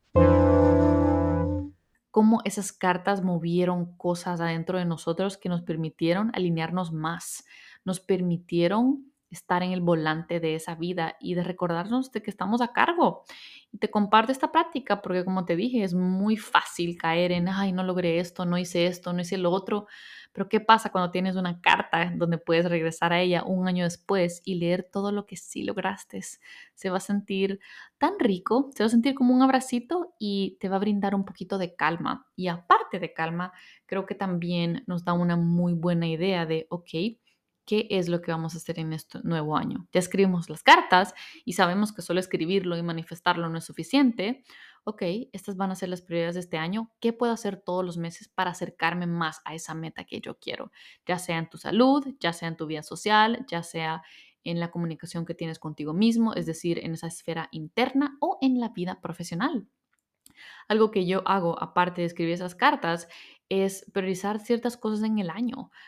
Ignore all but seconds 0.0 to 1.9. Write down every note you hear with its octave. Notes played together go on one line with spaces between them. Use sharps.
F2 E3 D4 C5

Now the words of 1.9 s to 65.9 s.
cómo esas cartas movieron cosas adentro de nosotros que nos permitieron alinearnos más, nos permitieron estar en el volante de esa vida y de recordarnos de que estamos a cargo. Y te comparto esta práctica porque como te dije, es muy fácil caer en, ay, no logré esto, no hice esto, no hice lo otro, pero ¿qué pasa cuando tienes una carta donde puedes regresar a ella un año después y leer todo lo que sí lograste? Se va a sentir tan rico, se va a sentir como un abracito y te va a brindar un poquito de calma. Y aparte de calma, creo que también nos da una muy buena idea de, ok, qué es lo que vamos a hacer en este nuevo año. Ya escribimos las cartas y sabemos que solo escribirlo y manifestarlo no es suficiente. Ok, estas van a ser las prioridades de este año. ¿Qué puedo hacer todos los meses para acercarme más a esa meta que yo quiero? Ya sea en tu salud, ya sea en tu vida social, ya sea en la comunicación que tienes contigo mismo, es decir, en esa esfera interna o en la vida profesional. Algo que yo hago, aparte de escribir esas cartas, es priorizar ciertas cosas en el año.